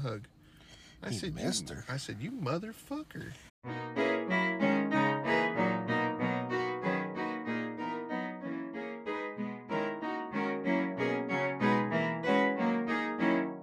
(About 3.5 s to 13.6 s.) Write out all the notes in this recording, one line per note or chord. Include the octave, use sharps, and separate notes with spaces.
B2 A#3 D#4
A#3 C#4 E4 G#4 B4
F#3 A#3 E4
D#3 G#3 C#4
C#3 G#3 D#4
E3 A#3 D#4 G#4 B4
A#2 F#3 A#3 D#4
B2 A#3 D#4
B2 F#3 A#3 D#4
A#3 D#4 F#4 B4
D#3 F#3 C#4 G#4 B4
A#3 D#4 F#4 B4
A#2 A#3 D#4 G#4
E3 B3 D#4 A#4
F#3 B3 D#4
E3 A#3 C#4
A#3 C#4 G#4
G#3 D#4 G#4 B4
B2 G#3 B3
D#3 G#3 C#4 E4 A#4
A#3 D#4 F#4
D#3 G#3 C#4 F#4 A#4
F#3 A#3 C#4 E4
B2 A#3 C#4 G#4
C#3 F#3 C#4
B2 G#3 D#4 G#4 B4
E3 A#3 E4
G#3 C#4 F#4 B4
D#3 F#3 A#3
A#3 D#4 G#4
D#3 F#3 A#3 C#4 E4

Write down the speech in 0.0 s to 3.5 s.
hug. I He said, missed her. I said, you motherfucker.